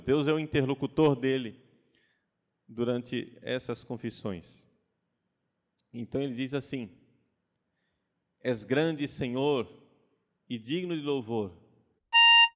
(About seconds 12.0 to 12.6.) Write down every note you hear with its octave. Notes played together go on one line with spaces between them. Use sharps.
A#5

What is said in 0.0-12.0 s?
Deus é o interlocutor dele durante essas confissões. Então ele diz assim: És grande, Senhor, e digno de louvor.